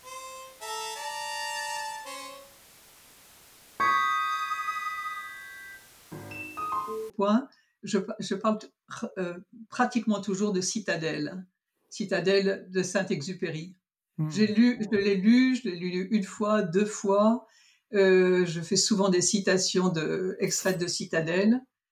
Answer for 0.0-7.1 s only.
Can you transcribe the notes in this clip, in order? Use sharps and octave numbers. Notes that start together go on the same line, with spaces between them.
C5
A4 E5 A#5
D5 A5 A#5
C#4 C5 C#5
C#6 D#6 G6 G#6 B6
G#1
E7
D#6
C6
A3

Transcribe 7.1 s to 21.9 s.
point, je, je parle euh, pratiquement toujours de Citadelle, Citadelle de Saint-Exupéry. Hmm. J'ai lu, je l'ai lu, je l'ai lu une fois, deux fois. Euh, je fais souvent des citations de extraits de Citadelle.